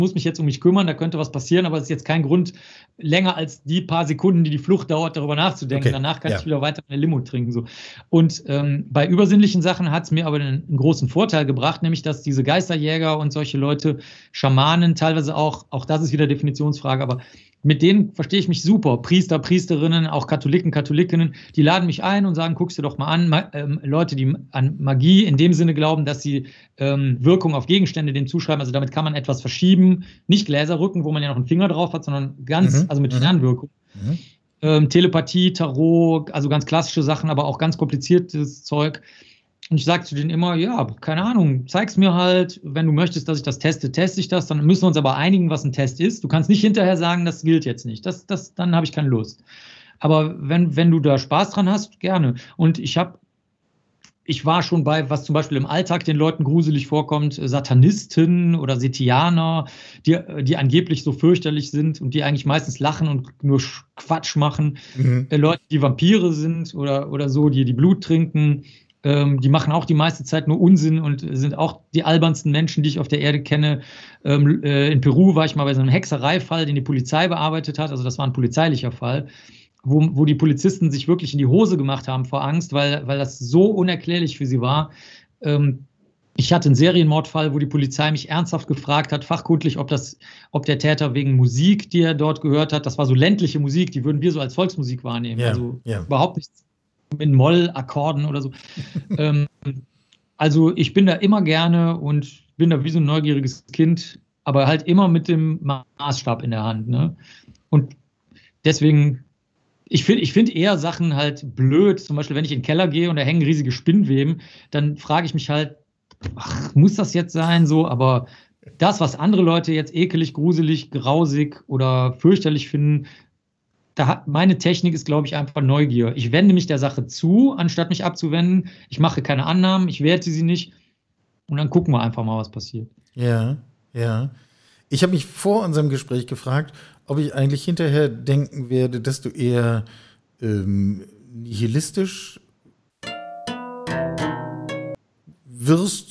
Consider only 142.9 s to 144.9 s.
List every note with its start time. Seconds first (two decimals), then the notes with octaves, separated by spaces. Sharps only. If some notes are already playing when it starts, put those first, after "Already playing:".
143.03 D5 F5
143.47 B3
143.87 E2 C3
144.18 B2 D#3 C4
144.69 C#5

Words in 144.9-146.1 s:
wirst,